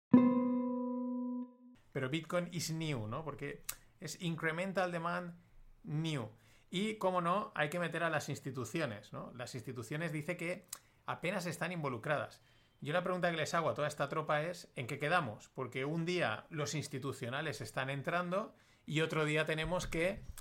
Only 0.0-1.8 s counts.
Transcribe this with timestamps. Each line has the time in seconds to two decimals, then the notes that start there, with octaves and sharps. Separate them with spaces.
0.14 B3 C5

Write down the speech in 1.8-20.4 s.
pero Bitcoin is new, ¿no? Porque es incremental demand new. Y, como no, hay que meter a las instituciones, ¿no? Las instituciones dice que apenas están involucradas. Yo la pregunta que les hago a toda esta tropa es ¿en qué quedamos? Porque un día los institucionales están entrando y otro día tenemos que...